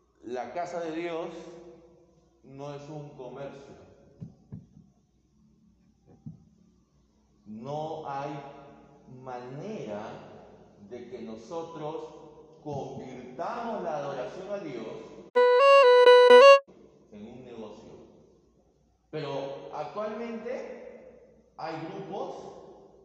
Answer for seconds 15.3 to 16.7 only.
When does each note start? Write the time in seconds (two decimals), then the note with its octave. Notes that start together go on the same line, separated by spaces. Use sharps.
15.36 B4
15.60 C#5
15.83 B4
16.06 B4
16.30 B4
16.42 C#5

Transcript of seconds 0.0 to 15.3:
la casa de Dios no es un comercio. No hay manera de que nosotros convirtamos la adoración a Dios